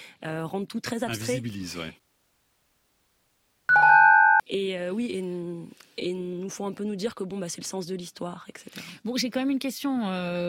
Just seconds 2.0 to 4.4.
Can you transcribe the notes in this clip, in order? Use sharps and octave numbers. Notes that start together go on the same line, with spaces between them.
F#6
G#5
A5
G6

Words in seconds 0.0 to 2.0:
euh, rendent tout très abstrait. Invisibilise, ouais.